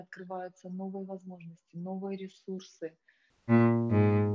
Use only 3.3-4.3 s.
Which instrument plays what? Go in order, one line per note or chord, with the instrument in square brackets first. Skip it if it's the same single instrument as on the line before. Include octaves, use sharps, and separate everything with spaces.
[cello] A#2
G#2